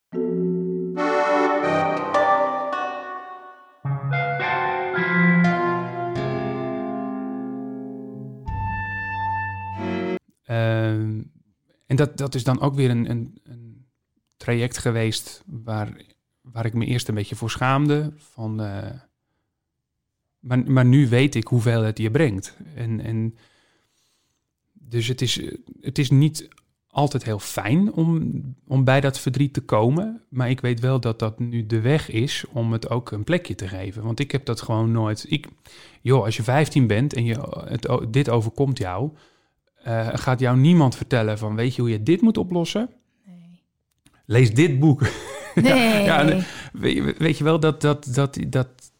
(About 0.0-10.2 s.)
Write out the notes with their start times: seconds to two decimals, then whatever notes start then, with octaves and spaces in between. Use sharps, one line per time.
0.12 F3 B3 C4 F#4 A4
0.97 G3 D4 F#4 A4
1.63 G2 C3 E3 D#5 G5
1.97 F3
2.14 C3 D5
2.73 F#4
3.85 C#3
4.11 B4 F5
4.40 F#4 C5 C#5 F#5 G5 A5
4.94 F3 E4 F4
5.44 B2 F4
6.15 C3 G#3
8.48 G2 A5
9.74 F#3 A#3 E4